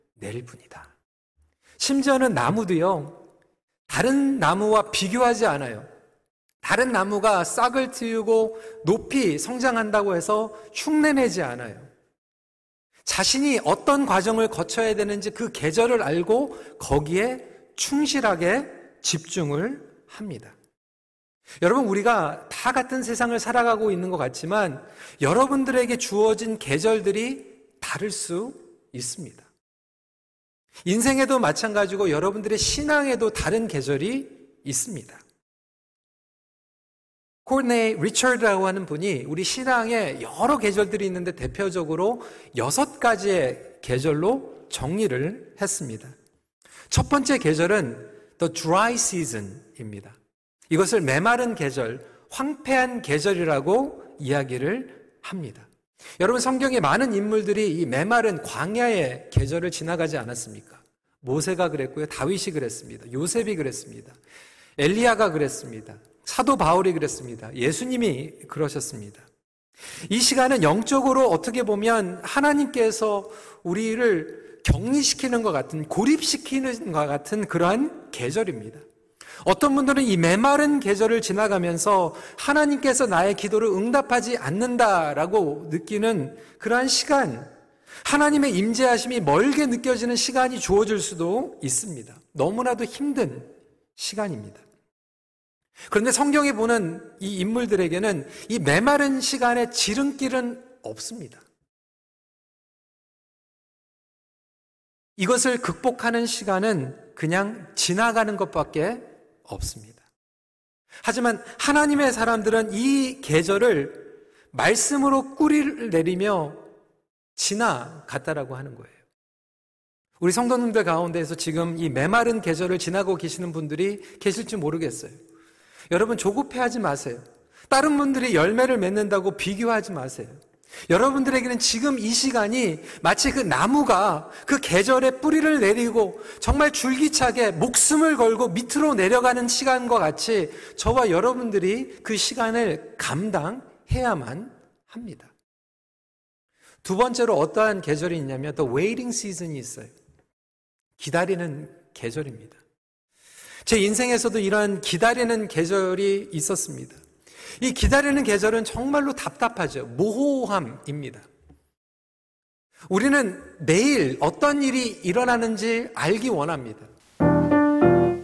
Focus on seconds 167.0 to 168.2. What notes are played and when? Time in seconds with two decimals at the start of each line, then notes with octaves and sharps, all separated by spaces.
167.20 E2 B2 G3 D4
167.51 D4
167.81 E2 B2 G3 F4